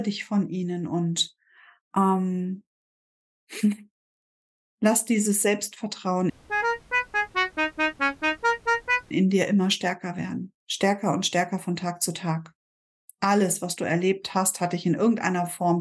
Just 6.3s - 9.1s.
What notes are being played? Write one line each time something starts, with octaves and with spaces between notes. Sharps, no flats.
G#4
A#4
B4
G#4
F#4
D#4
D#4
C#4
D#4
A#4
A#4
B4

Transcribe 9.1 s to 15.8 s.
in dir immer stärker werden, stärker und stärker von Tag zu Tag. Alles, was du erlebt hast, hat dich in irgendeiner Form